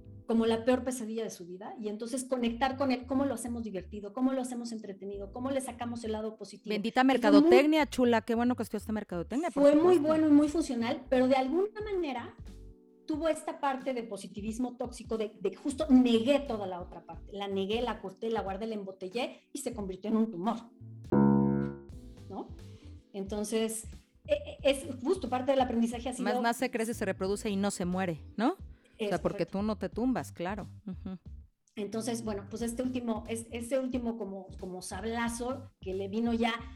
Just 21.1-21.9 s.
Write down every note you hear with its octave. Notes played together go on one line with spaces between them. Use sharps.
C#2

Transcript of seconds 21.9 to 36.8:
¿no? Entonces, e, e, es justo parte del aprendizaje así. Más nace, crece, se reproduce y no se muere, ¿no? O sea, porque tú no te tumbas, claro. Entonces, bueno, pues este último, es, este último como, como sablazo que le vino ya,